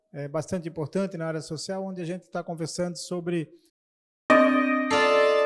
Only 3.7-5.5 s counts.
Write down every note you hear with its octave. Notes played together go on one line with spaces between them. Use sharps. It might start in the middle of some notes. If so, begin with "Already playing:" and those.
C4 D4 D#5 D7
F4 A4 D5 A5 C7